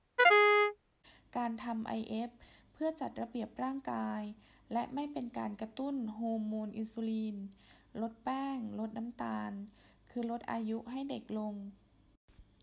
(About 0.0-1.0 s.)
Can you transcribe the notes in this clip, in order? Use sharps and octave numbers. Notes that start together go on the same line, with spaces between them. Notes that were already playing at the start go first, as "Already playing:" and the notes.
B4
F5
G#4